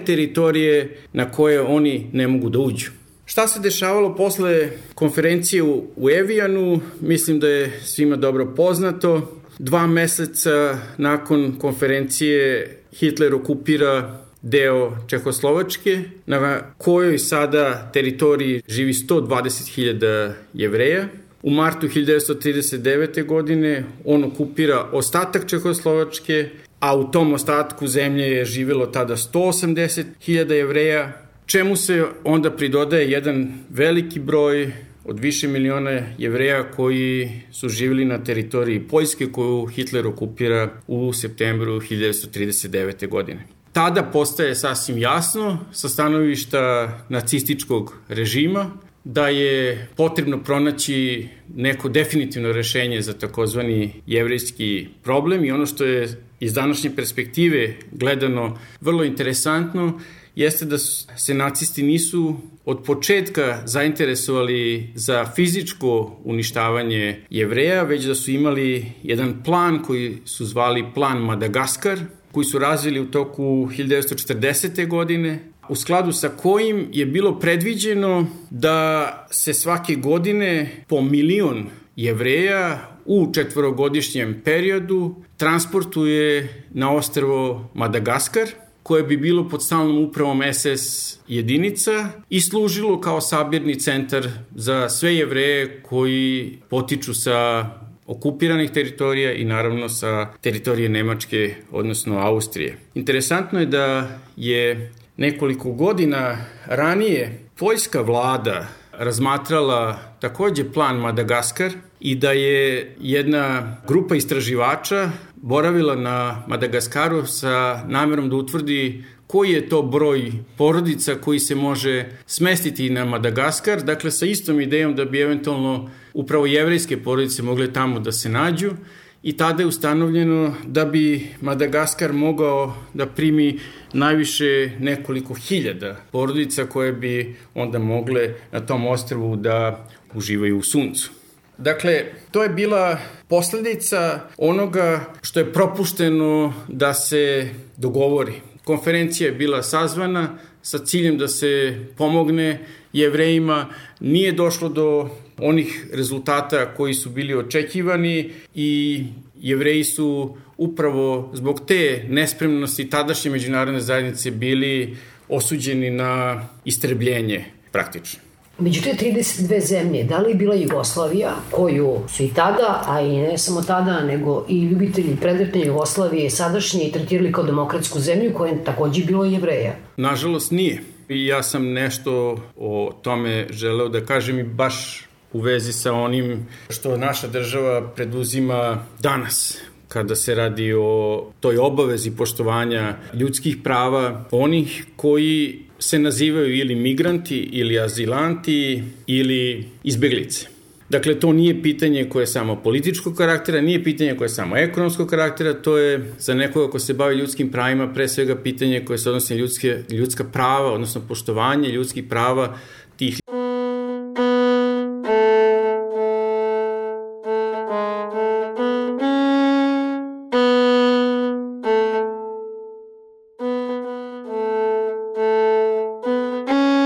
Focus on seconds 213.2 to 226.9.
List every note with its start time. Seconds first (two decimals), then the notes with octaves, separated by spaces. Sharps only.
213.29 B3
214.16 B3
215.05 A3
215.93 A3
217.24 A3
217.68 G#3
218.12 A3
218.57 B3
219.00 C#4
220.32 B3
221.64 A3
223.40 B3
223.84 B3
224.27 A3
225.16 A3
226.04 B3
226.47 C#4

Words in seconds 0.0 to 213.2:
teritorije na koje oni ne mogu da uđu. Šta se dešavalo posle konferencije u Evijanu, mislim da je svima dobro poznato. Dva meseca nakon konferencije Hitler okupira deo Čehoslovačke, na kojoj sada teritoriji živi 120.000 jevreja. U martu 1939. godine on okupira ostatak Čehoslovačke, a u tom ostatku zemlje je živelo tada 180.000 jevreja, čemu se onda pridodaje jedan veliki broj od više miliona jevreja koji su živjeli na teritoriji Poljske koju Hitler okupira u septembru 1939. godine. Tada postaje sasvim jasno sa stanovišta nacističkog režima da je potrebno pronaći neko definitivno rešenje za takozvani jevrijski problem i ono što je iz današnje perspektive gledano vrlo interesantno jeste da se nacisti nisu od početka zainteresovali za fizičko uništavanje jevreja, već da su imali jedan plan koji su zvali plan Madagaskar, koji su razvili u toku 1940. godine, u skladu sa kojim je bilo predviđeno da se svake godine po milion jevreja u četvorogodišnjem periodu transportuje na ostrvo Madagaskar, koje bi bilo pod stalnom upravom SS jedinica i služilo kao sabirni centar za sve jevreje koji potiču sa okupiranih teritorija i naravno sa teritorije Nemačke, odnosno Austrije. Interesantno je da je nekoliko godina ranije poljska vlada razmatrala takođe plan Madagaskar i da je jedna grupa istraživača boravila na Madagaskaru sa namerom da utvrdi koji je to broj porodica koji se može smestiti na Madagaskar, dakle sa istom idejom da bi eventualno upravo jevrejske porodice mogle tamo da se nađu i tada je ustanovljeno da bi Madagaskar mogao da primi najviše nekoliko hiljada porodica koje bi onda mogle na tom ostrvu da uživaju u suncu. Dakle, to je bila posledica onoga što je propušteno da se dogovori. Konferencija je bila sazvana sa ciljem da se pomogne jevrejima. Nije došlo do onih rezultata koji su bili očekivani i jevreji su upravo zbog te nespremnosti tadašnje međunarodne zajednice bili osuđeni na istrebljenje praktično. Među te 32 zemlje, da li je bila Jugoslavija, koju su i tada, a i ne samo tada, nego i ljubitelji predretne Jugoslavije sadašnje i tretirali kao demokratsku zemlju, koja je takođe bilo jevreja? Nažalost nije. I ja sam nešto o tome želeo da kažem i baš u vezi sa onim što naša država preduzima danas kada se radi o toj obavezi poštovanja ljudskih prava onih koji se nazivaju ili migranti ili azilanti ili izbeglice. Dakle, to nije pitanje koje je samo političkog karaktera, nije pitanje koje je samo ekonomskog karaktera, to je za nekoga ko se bavi ljudskim pravima pre svega pitanje koje se odnosi na ljudske, ljudska prava, odnosno poštovanje ljudskih prava tih